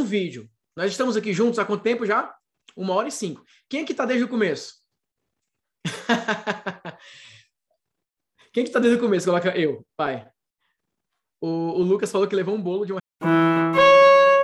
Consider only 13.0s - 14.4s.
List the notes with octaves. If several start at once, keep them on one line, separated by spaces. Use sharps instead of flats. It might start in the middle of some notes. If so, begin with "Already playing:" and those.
E3
C#5